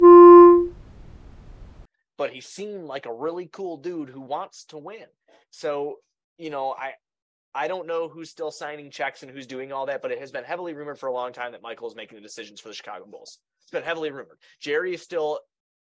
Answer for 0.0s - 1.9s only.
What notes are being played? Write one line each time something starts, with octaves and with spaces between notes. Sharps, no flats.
F4